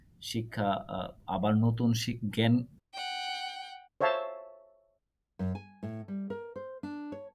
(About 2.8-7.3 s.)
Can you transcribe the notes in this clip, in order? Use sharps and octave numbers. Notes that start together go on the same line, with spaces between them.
F#5 G5
C5 C#5 E5 F5 A5
F#2
G#5
A2
G3
A#4
C5
D4
C#5